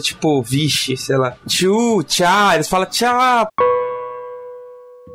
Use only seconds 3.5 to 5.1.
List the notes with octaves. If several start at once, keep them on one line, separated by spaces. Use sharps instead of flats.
B4 C#6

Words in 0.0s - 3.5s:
é tipo, vixe, sei lá. Tchu, tchau. Eles falam tchau,